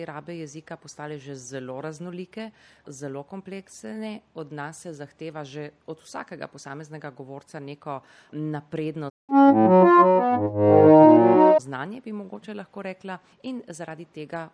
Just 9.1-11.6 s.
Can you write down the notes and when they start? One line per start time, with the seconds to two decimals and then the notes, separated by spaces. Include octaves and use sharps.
9.31 C#4
9.48 A2
9.64 F#3
9.81 F4
9.98 F#3
10.15 B3
10.32 G#2
10.50 G#2
10.67 D#3
10.83 D#4
11.00 A#2
11.17 F#3
11.34 D#4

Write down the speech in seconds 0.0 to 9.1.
rabe jezika postale že zelo raznolike, zelo kompleksne. Od nas se zahteva že od vsakega posameznega govorca neko napredno